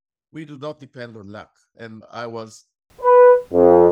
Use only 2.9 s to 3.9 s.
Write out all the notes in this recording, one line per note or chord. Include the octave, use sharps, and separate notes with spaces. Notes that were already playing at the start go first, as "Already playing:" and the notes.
B4
F2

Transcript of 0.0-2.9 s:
We do not depend on luck. And I was